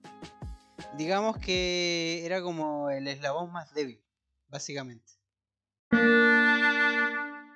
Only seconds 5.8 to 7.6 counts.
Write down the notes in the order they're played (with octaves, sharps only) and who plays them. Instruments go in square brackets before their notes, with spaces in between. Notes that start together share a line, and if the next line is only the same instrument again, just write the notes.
[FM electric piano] A#3 [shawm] D4